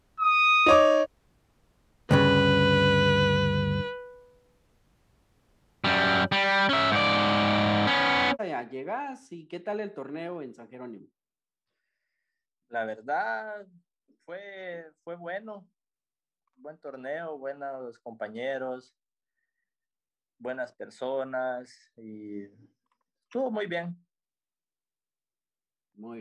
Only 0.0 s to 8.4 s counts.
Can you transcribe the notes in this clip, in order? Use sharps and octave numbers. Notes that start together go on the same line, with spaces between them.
D#6
D#4 C#5 D6
D2 G2 C#3 B4
F#2 G3
G3
C#4 E5
G#2 D5
B3 C#4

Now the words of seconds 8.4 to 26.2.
allá? ¿Llegas y qué tal el torneo en San Jerónimo? La verdad, fue, fue bueno. Buen torneo, buenos compañeros, buenas personas y estuvo muy bien. Muy